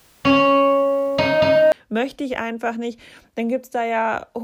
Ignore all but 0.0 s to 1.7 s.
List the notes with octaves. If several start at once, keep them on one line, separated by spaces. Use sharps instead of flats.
C#4
D#4
D#4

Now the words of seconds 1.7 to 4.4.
möchte ich einfach nicht. Dann gibt es da ja